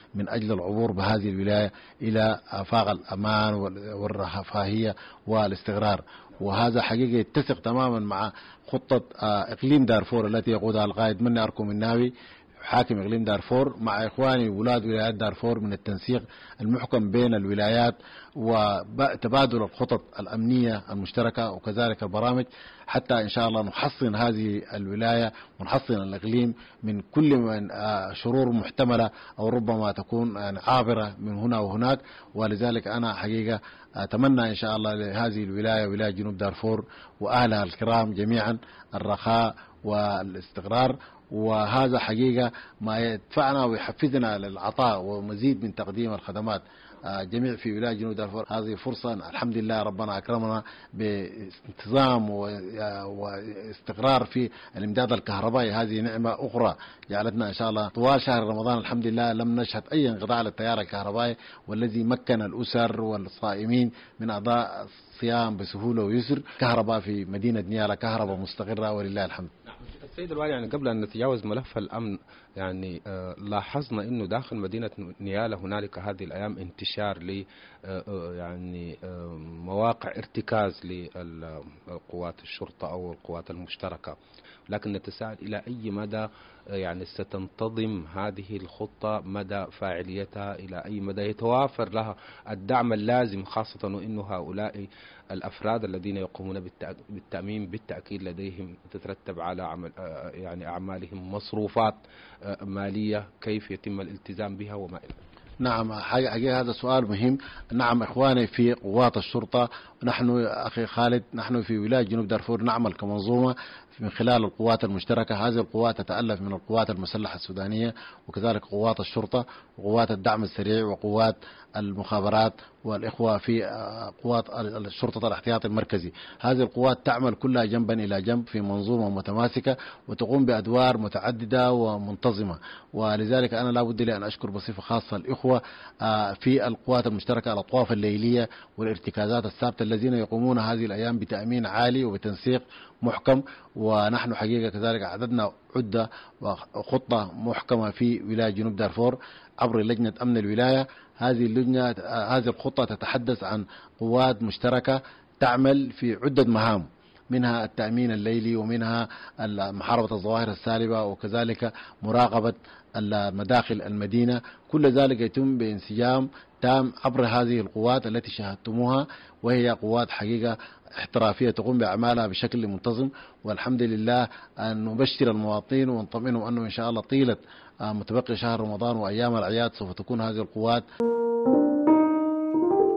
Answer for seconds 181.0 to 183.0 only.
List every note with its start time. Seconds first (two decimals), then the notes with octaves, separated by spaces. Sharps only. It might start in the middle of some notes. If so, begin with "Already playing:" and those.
Already playing: A#3
181.46 C4
181.53 D4
181.87 D#4
182.54 D#4
182.62 F4
182.70 G4
182.80 A4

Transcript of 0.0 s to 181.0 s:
من أجل العبور بهذه الولاية إلى آفاق الأمان والرفاهية والاستقرار. وهذا حقيقة يتسق تماما مع خطة آه، إقليم دارفور التي يقودها القائد مني أركم الناوي حاكم إقليم دارفور مع إخواني ولاد ولايات دارفور من التنسيق المحكم بين الولايات وتبادل الخطط الأمنية المشتركة وكذلك البرامج حتى إن شاء الله نحصن هذه الولاية ونحصن الإقليم من كل من آه، شرور محتملة أو ربما تكون يعني عابرة من هنا وهناك. ولذلك أنا حقيقة أتمنى إن شاء الله لهذه الولاية ولاية جنوب دارفور وأهلها الكرام جميعا الرخاء والاستقرار وهذا حقيقة ما يدفعنا ويحفزنا للعطاء ومزيد من تقديم الخدمات. آه، جميع في ولاية جنوب دارفور هذه فرصة. الحمد لله ربنا أكرمنا بانتظام واستقرار في الإمداد الكهربائي. هذه نعمة أخرى جعلتنا إن شاء الله طوال شهر رمضان الحمد لله لم نشهد أي انقطاع للتيار الكهربائي والذي مكن الأسر والصائمين من أداء الصيام بسهولة ويسر كهرباء في مدينة نيالا كهرباء مستقرة ولله الحمد نعم. السيد الوالي يعني قبل أن نتجاوز ملف الأمن يعني آه لاحظنا أنه داخل مدينة نيالا هنالك هذه الأيام انتشار ل آه, آه، يعني آه مواقع ارتكاز لقوات الشرطة أو القوات المشتركة لكن نتساءل إلى أي مدى يعني ستنتظم هذه الخطة مدى فاعليتها إلى أي مدى يتوافر لها الدعم اللازم خاصة وأنه هؤلاء الأفراد الذين يقومون بالتأمين بالتأكيد لديهم تترتب على عمل يعني أعمالهم مصروفات آه، مالية كيف يتم الالتزام بها وما إلى نعم حقيقة هذا سؤال مهم. نعم إخواني في قوات الشرطة نحن أخي خالد نحن في ولاية جنوب دارفور نعمل كمنظومة من خلال القوات المشتركة. هذه القوات تتألف من القوات المسلحة السودانية وكذلك قوات الشرطة وقوات الدعم السريع وقوات المخابرات والإخوة في آه، قوات الشرطة الاحتياطي المركزي. هذه القوات تعمل كلها جنبا إلى جنب في منظومة متماسكة وتقوم بأدوار متعددة ومنتظمة. ولذلك أنا لا بد لي أن أشكر بصفة خاصة الإخوة آه، في القوات المشتركة الأطواف الليلية والارتكازات الثابتة الذين يقومون هذه الأيام بتأمين عالي وبتنسيق محكم ونحن حقيقة كذلك عددنا عدة وخطة محكمة في ولاية جنوب دارفور عبر لجنة أمن الولاية. هذه اللجنة هذه الخطة تتحدث عن قوات مشتركة تعمل في عدة مهام منها التأمين الليلي ومنها محاربة الظواهر السالبة وكذلك مراقبة مداخل المدينة. كل ذلك يتم بانسجام تام عبر هذه القوات التي شاهدتموها وهي قوات حقيقة احترافية تقوم بأعمالها بشكل منتظم. والحمد لله أن نبشر المواطنين ونطمئنهم أنه إن شاء الله طيلة آه، متبقي شهر رمضان وأيام الأعياد سوف تكون هذه القوات